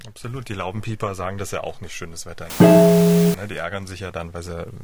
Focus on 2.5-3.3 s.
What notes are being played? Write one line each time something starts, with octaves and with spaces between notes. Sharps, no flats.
F3 D#4 G#4 C5 E5